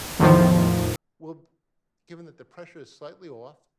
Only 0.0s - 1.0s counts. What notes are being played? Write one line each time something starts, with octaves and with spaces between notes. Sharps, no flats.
E2 A2 D#3 F3